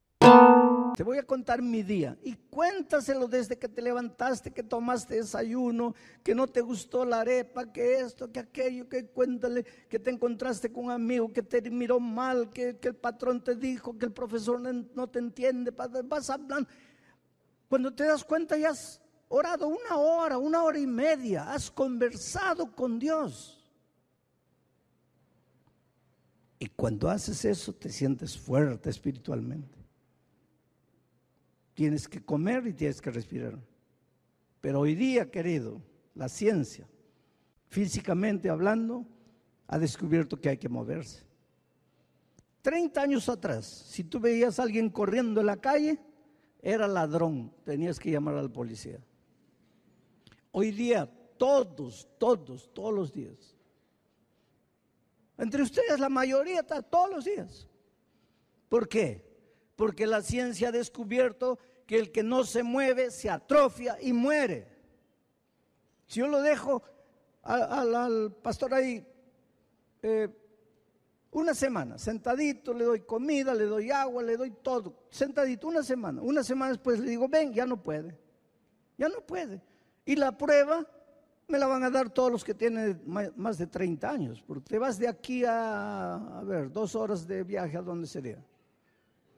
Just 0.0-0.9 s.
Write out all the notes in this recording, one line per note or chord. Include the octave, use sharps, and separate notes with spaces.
A#3 B3 A5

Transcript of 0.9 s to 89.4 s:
te voy a contar mi día y cuéntaselo desde que te levantaste, que tomaste desayuno, que no te gustó la arepa, que esto, que aquello, que cuéntale que te encontraste con un amigo que te miró mal, que, el patrón te dijo, que el profesor no te entiende, vas hablando. Cuando te das cuenta ya has orado una hora, una hora y media, has conversado con Dios. Y cuando haces eso te sientes fuerte espiritualmente. Tienes que comer y tienes que respirar. Pero hoy día, querido, la ciencia, físicamente hablando, ha descubierto que hay que moverse. Treinta años atrás, si tú veías a alguien corriendo en la calle, era ladrón, tenías que llamar al policía. Hoy día, todos, todos, todos los días. Entre ustedes, la mayoría está todos los días. ¿Por qué? Porque la ciencia ha descubierto que el que no se mueve se atrofia y muere. Si yo lo dejo al, pastor ahí eh, una semana, sentadito, le doy comida, le doy agua, le doy todo, sentadito, una semana. Una semana después le digo, ven, ya no puede, ya no puede. Y la prueba me la van a dar todos los que tienen más de 30 años, porque te vas de aquí a, ver, dos horas de viaje, ¿a dónde sería?